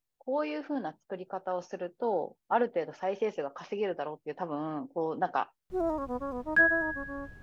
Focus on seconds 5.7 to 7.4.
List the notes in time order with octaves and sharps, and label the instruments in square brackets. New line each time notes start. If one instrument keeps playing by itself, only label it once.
[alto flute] F#4
E4
D#4
C#4
B3
C#4
B3
D#4
[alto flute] E4 [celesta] G#6
[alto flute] E4
D#4
C#4
C#4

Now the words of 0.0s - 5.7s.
こういう風な作り方をすると、ある程度再生数が稼げるだろうっていう、多分、こう、なんか、